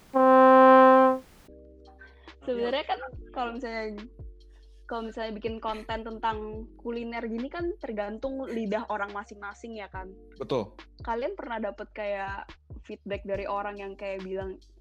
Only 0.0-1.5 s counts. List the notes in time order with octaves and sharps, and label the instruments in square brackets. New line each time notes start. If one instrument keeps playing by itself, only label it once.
[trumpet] C4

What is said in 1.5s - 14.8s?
sebenarnya kan kalau misalnya kalau misalnya bikin konten tentang kuliner gini kan tergantung lidah orang masing-masing ya kan. Betul. Kalian pernah dapet kayak feedback dari orang yang kayak bilang,